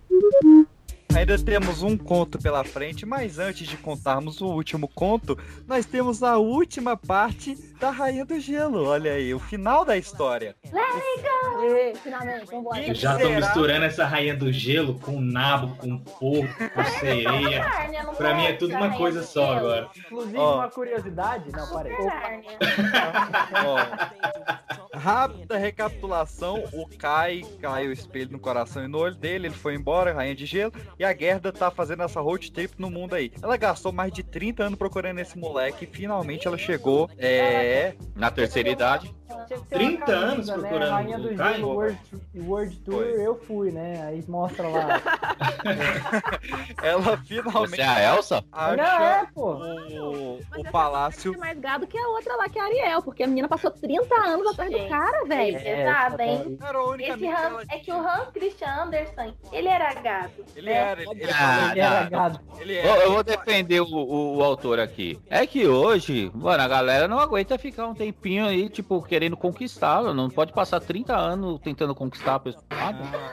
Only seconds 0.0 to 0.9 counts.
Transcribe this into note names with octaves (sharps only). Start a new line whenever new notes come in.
F#4
G#4
C#5
D#4